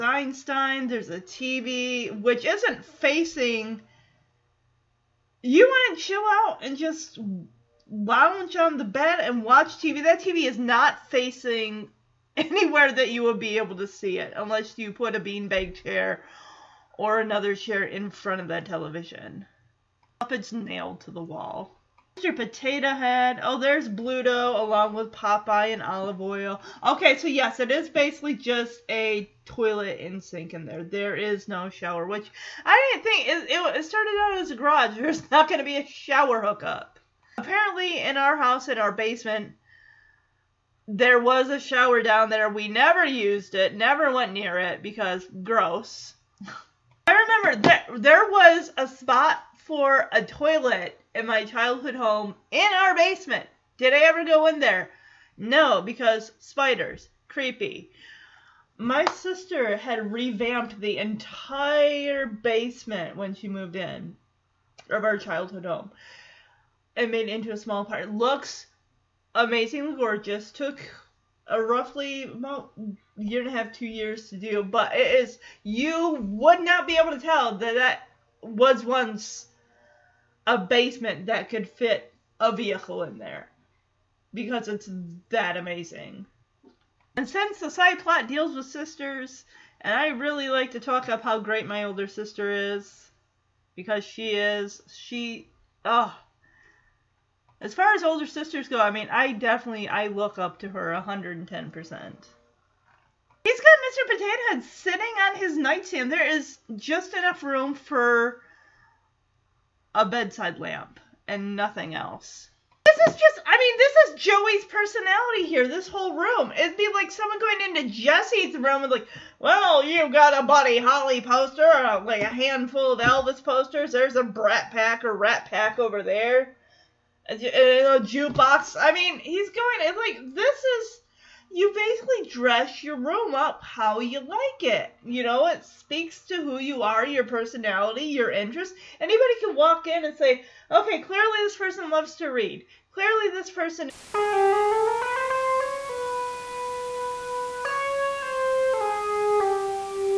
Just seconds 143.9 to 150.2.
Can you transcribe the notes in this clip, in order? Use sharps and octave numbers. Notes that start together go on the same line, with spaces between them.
G#4
G4
G#4
A4
A#4
B4
C5
C5
C#5
B4
C#5
C5
A4
G#4
G4